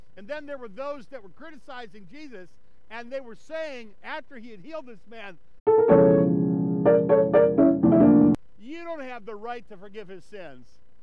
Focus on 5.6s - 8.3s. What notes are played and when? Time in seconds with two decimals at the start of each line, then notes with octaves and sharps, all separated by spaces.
5.67 A4
5.78 A#4
5.88 E1 E2 C#3 F3 A4 C#5
6.85 A#4 D5
7.09 A4 C#5
7.34 A#4 D5
7.58 C#4 E4
7.82 F1 E2 D3 F3 D4
7.92 E4
8.00 A#3 D4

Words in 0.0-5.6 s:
And then there were those that were criticizing Jesus, and they were saying, after he had healed this man,